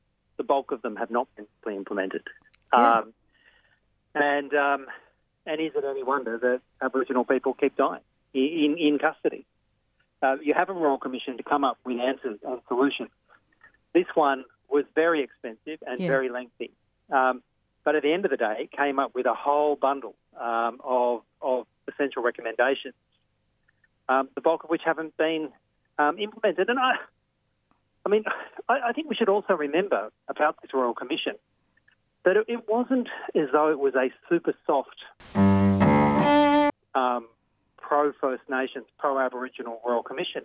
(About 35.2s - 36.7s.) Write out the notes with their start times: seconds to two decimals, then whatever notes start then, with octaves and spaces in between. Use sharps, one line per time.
35.35 G2
35.79 D2
36.22 D4